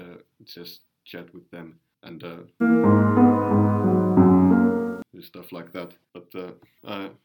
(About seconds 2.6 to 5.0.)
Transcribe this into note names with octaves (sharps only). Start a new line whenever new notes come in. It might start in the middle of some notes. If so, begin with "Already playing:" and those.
Already playing: E3 A#3
G#2
B3
G#2
F#3
F#2
A#3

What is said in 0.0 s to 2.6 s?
uh, just chat with them and uh,